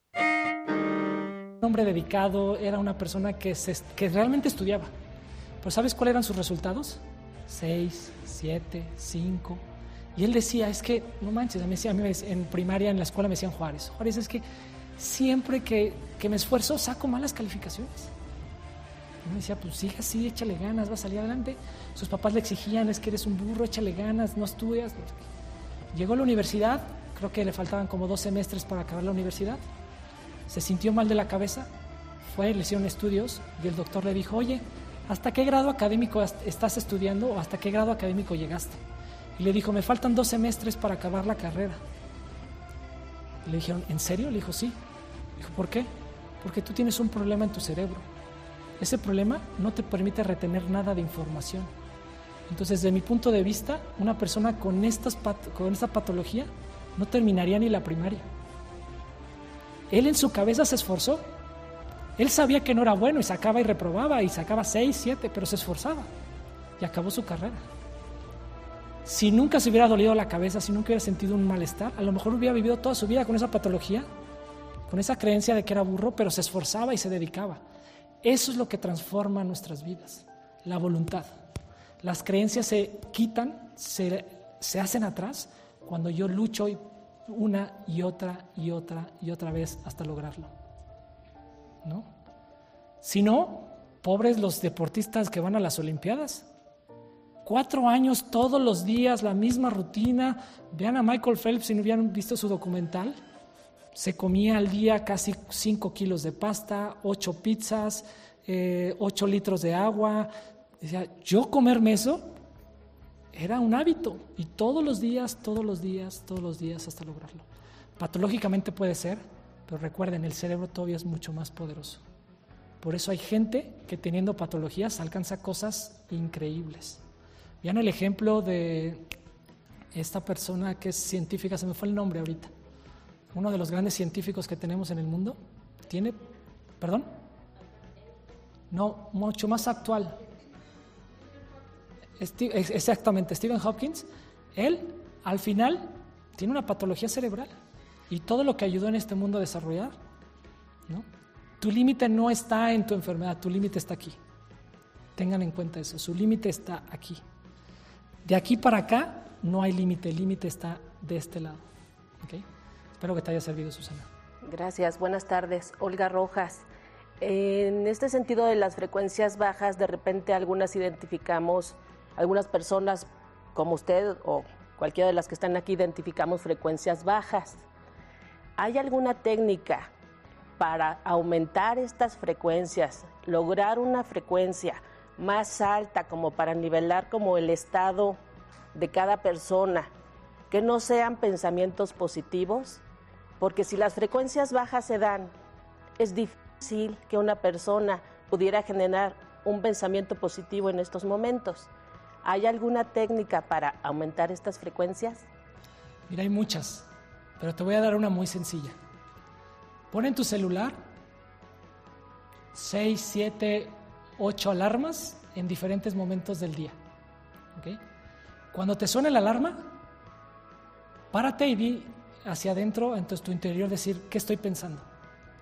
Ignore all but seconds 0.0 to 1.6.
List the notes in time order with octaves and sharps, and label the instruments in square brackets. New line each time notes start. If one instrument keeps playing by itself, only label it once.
[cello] D#4 F5
[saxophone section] D2 D#3 D#4 [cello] G3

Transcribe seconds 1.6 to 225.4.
hombre dedicado, era una persona que, que realmente estudiaba. Pero ¿sabes cuáles eran sus resultados? seis, siete, cinco. Y él decía, es que, no manches, me decía, en primaria, en la escuela me decían Juárez, Juárez es que siempre que, que me esfuerzo saco malas calificaciones. Y me decía, pues sigue así, échale ganas, va a salir adelante. Sus papás le exigían, es que eres un burro, échale ganas, no estudias. Llegó a la universidad, creo que le faltaban como dos semestres para acabar la universidad. Se sintió mal de la cabeza, fue, le hicieron estudios y el doctor le dijo, oye, ¿hasta qué grado académico estás estudiando o hasta qué grado académico llegaste? Y le dijo, me faltan dos semestres para acabar la carrera. Le dijeron, ¿en serio? Le dijo, sí. Dijo, ¿por qué? Porque tú tienes un problema en tu cerebro. Ese problema no te permite retener nada de información. Entonces, desde mi punto de vista, una persona con, estas con esta patología no terminaría ni la primaria. Él en su cabeza se esforzó él sabía que no era bueno y sacaba y reprobaba y sacaba seis, siete, pero se esforzaba y acabó su carrera. Si nunca se hubiera dolido la cabeza, si nunca hubiera sentido un malestar, a lo mejor hubiera vivido toda su vida con esa patología con esa creencia de que era burro, pero se esforzaba y se dedicaba. Eso es lo que transforma nuestras vidas, la voluntad. Las creencias se quitan, se, se hacen atrás cuando yo lucho una y otra y otra y otra vez hasta lograrlo. ¿No? Si no, pobres los deportistas que van a las Olimpiadas. Cuatro años todos los días, la misma rutina. Vean a Michael Phelps si no hubieran visto su documental. Se comía al día casi cinco kilos de pasta, ocho pizzas, eh, ocho litros de agua. Decía, yo comerme eso era un hábito. Y todos los días, todos los días, todos los días hasta lograrlo. Patológicamente puede ser, pero recuerden, el cerebro todavía es mucho más poderoso. Por eso hay gente que teniendo patologías alcanza cosas increíbles. Vean el ejemplo de esta persona que es científica, se me fue el nombre ahorita. Uno de los grandes científicos que tenemos en el mundo. Tiene, perdón, no, mucho más actual. exactamente, Stephen Hopkins. Él, al final, tiene una patología cerebral. Y todo lo que ayudó en este mundo a desarrollar, ¿no? Tu límite no está en tu enfermedad, tu límite está aquí. Tengan en cuenta eso, su límite está aquí. De aquí para acá no hay límite, el límite está de este lado. Espero que te haya servido, Susana. Gracias, buenas tardes. Olga Rojas. En este sentido de las frecuencias bajas, de repente algunas identificamos, algunas personas como usted o cualquiera de las que están aquí identificamos frecuencias bajas. ¿Hay alguna técnica para aumentar estas frecuencias, lograr una frecuencia más alta como para nivelar como el estado de cada persona, que no sean pensamientos positivos, porque si las frecuencias bajas se dan, es difícil que una persona pudiera generar un pensamiento positivo en estos momentos. ¿Hay alguna técnica para aumentar estas frecuencias? Mira, hay muchas, pero te voy a dar una muy sencilla. Pon en tu celular 6, 7, ocho alarmas en diferentes momentos del día. Cuando te suene la alarma, párate y di hacia adentro, en tu interior, decir, ¿qué estoy pensando?